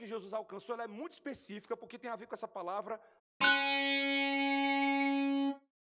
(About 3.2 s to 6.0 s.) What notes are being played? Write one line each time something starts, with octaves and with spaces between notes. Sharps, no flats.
C#4 C6 F#6 C#7